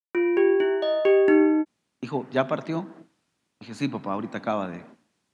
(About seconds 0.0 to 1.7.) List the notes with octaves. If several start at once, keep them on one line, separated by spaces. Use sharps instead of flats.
F4
G4
E4
D#5
G4
D#4